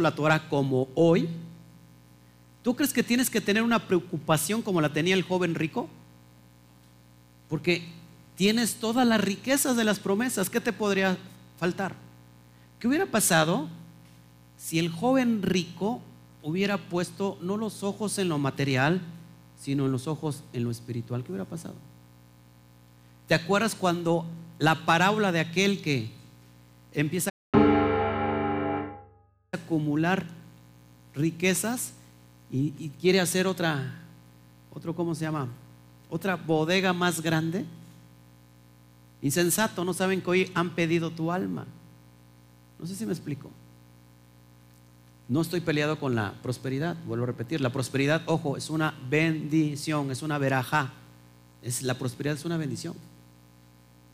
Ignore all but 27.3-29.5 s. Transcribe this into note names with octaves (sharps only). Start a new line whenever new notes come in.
D2 G2 A3 G#4 C6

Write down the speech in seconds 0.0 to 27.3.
la Torah como hoy, ¿tú crees que tienes que tener una preocupación como la tenía el joven rico? Porque tienes todas las riquezas de las promesas. ¿Qué te podría faltar? ¿Qué hubiera pasado si el joven rico hubiera puesto no los ojos en lo material, sino en los ojos en lo espiritual? ¿Qué hubiera pasado? ¿Te acuerdas cuando la parábola de aquel que empieza